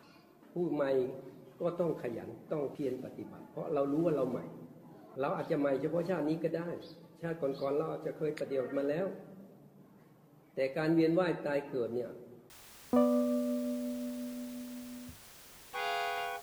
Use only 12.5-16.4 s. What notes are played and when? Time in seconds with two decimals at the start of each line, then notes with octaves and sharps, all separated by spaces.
12.93 B3 D5
15.74 G#4 B4 F5 G5 C#6